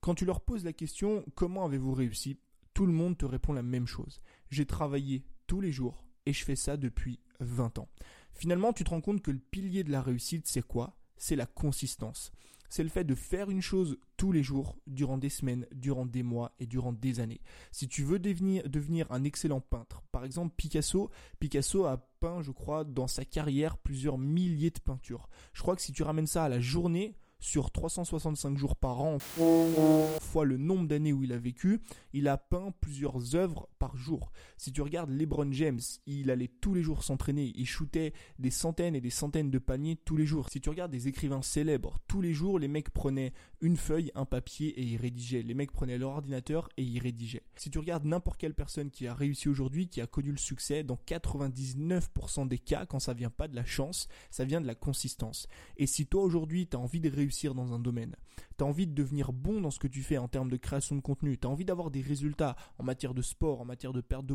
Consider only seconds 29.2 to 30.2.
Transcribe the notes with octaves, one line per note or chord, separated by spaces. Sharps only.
E3
D#3